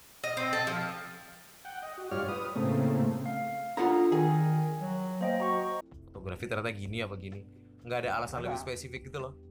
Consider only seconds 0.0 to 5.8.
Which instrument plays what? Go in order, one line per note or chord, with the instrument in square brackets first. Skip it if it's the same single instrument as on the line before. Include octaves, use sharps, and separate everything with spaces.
[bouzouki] D#5
C4
A4
F3
[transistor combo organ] F#5 G5
D#5
F#4
G2 F4 G4 C#5 D5 F6
B4 D#6
A2 C#3 A3 A#3 C4
[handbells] F5
[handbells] D4 A4 [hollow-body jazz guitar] F4 F#5 A#5
[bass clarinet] D#3 [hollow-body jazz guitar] G#4 [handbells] G#5
[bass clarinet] F#3
[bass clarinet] A#3 [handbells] C5 D#5 G5
[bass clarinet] F#4 [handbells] A#5 C#6